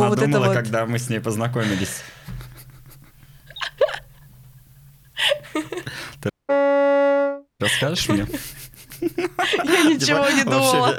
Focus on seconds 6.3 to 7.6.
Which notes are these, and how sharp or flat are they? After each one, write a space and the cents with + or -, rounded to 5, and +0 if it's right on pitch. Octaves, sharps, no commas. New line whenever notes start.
C#4 +25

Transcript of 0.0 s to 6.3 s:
она вот это вот- когда мы с ней познакомились. Ты